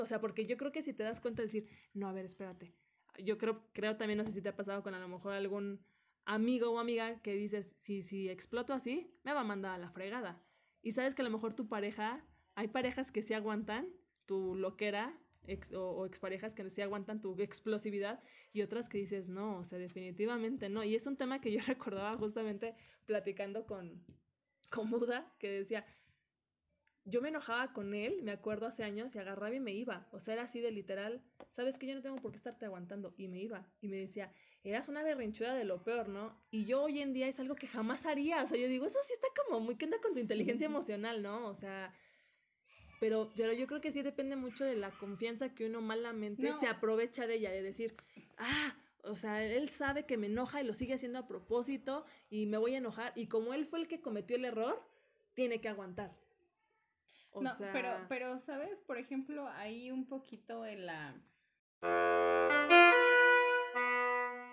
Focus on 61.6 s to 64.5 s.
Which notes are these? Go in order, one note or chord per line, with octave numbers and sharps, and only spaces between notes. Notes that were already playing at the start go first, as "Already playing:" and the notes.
F2
D4
F4
B4
B3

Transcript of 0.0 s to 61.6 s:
O sea, porque yo creo que si te das cuenta de decir, no, a ver, espérate. Yo creo, creo también, no sé si te ha pasado con a lo mejor algún amigo o amiga que dices, si, si exploto así, me va a mandar a la fregada. Y sabes que a lo mejor tu pareja, hay parejas que sí aguantan tu loquera ex, o, exparejas que sí aguantan tu explosividad y otras que dices, no, o sea, definitivamente no. Y es un tema que yo recordaba justamente platicando con, con Buda, que decía, yo me enojaba con él, me acuerdo hace años, y agarraba y me iba. O sea, era así de literal, sabes que yo no tengo por qué estarte aguantando. Y me iba. Y me decía, eras una berrinchuda de lo peor, ¿no? Y yo hoy en día es algo que jamás haría. O sea, yo digo, eso sí está como muy, ¿qué onda con tu inteligencia emocional, no? O sea, pero, pero yo creo que sí depende mucho de la confianza que uno malamente se aprovecha de ella, de decir, ah, o sea, él sabe que me enoja y lo sigue haciendo a propósito y me voy a enojar. Y como él fue el que cometió el error, tiene que aguantar. no, pero, pero, ¿sabes? Por ejemplo, ahí un poquito en la,